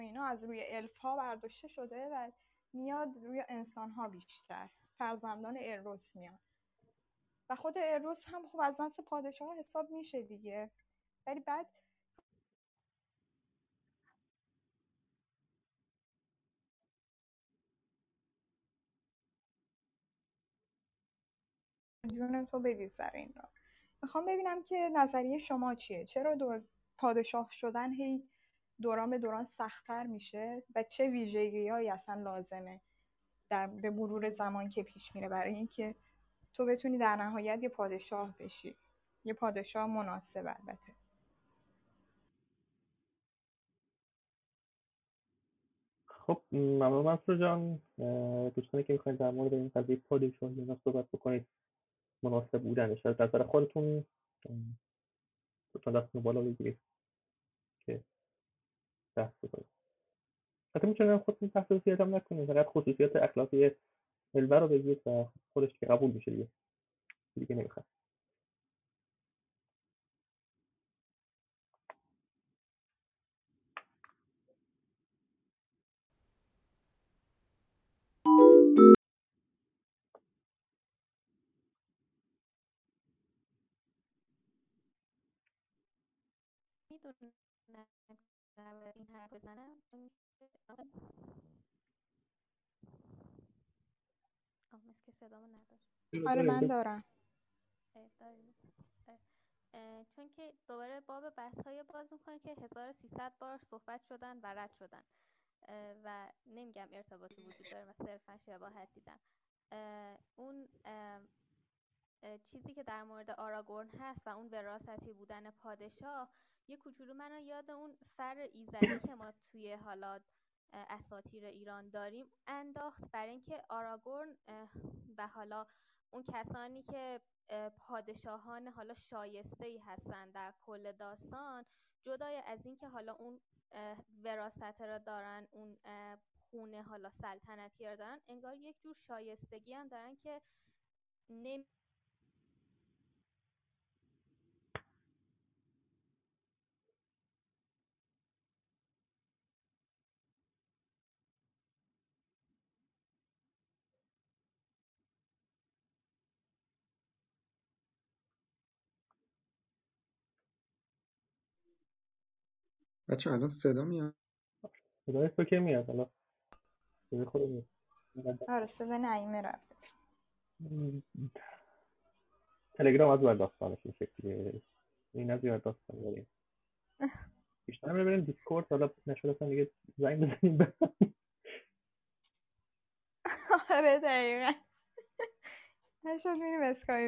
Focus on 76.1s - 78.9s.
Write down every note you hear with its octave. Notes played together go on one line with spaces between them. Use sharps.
D#4 G5 B5
F4 G#4 B4
D4
A3 C4 F#4 G#4 A#4 E6